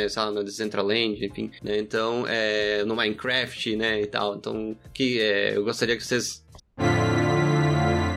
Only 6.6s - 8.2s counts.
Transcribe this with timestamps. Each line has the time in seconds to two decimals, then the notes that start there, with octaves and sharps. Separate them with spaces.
6.77 F2 A2 D3 F4 B6